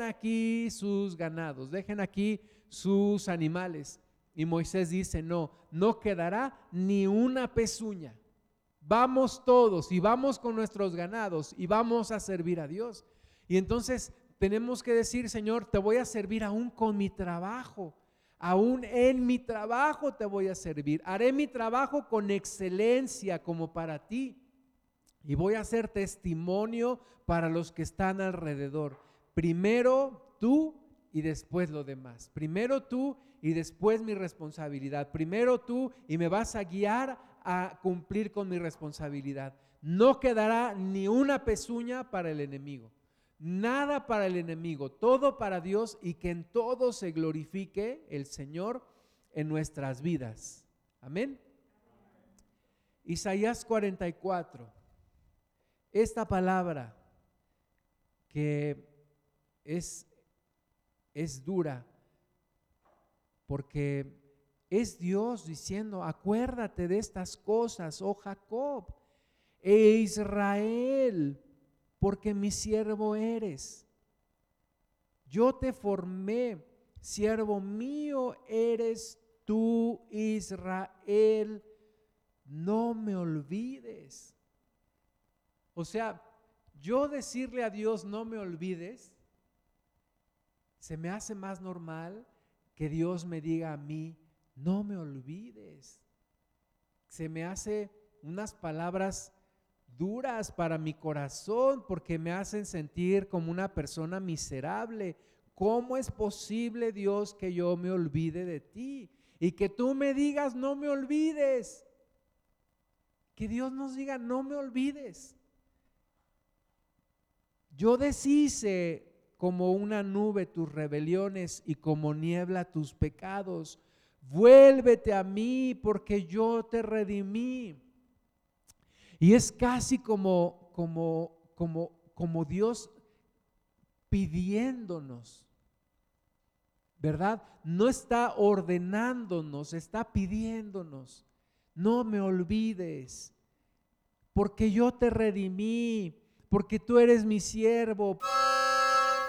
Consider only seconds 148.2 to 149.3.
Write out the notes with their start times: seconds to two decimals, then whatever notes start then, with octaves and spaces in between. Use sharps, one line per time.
148.23 C4 C#5 E6